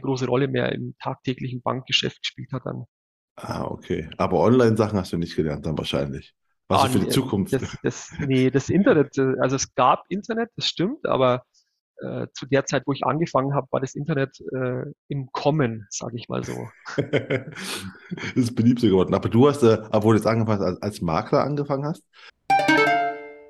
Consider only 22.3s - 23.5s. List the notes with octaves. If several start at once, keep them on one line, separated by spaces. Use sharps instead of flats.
G5
D5
D#4
A4
F5